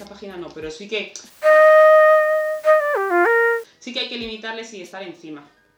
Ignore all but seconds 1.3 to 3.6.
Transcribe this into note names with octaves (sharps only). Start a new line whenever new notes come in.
D#5
D#5
D5
G4
F4
A#4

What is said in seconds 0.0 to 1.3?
página no, pero sí que,